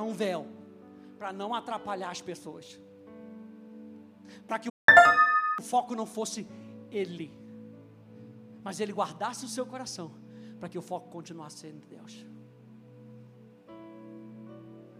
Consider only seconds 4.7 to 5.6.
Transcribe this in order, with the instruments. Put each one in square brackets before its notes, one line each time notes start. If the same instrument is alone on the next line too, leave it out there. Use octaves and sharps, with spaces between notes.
[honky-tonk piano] A6
F5
D#6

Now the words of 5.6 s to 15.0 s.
o foco não fosse ele, mas ele guardasse o seu coração, para que o foco continuasse sendo Deus.